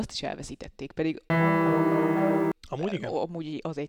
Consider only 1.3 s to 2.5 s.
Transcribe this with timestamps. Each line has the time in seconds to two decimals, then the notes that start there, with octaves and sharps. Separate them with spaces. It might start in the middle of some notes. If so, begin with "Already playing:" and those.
Already playing: E3
1.40 G3
1.66 D#3
1.91 D#3
2.17 G3